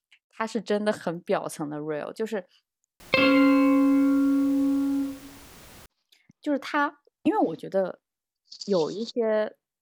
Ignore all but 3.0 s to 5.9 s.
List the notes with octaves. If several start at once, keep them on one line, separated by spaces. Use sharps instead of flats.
C#4 C5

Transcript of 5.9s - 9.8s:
就是他，因为我觉得有一些